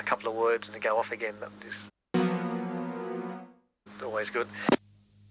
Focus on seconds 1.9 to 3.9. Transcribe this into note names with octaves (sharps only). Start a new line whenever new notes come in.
F3 F#3 A#3 B3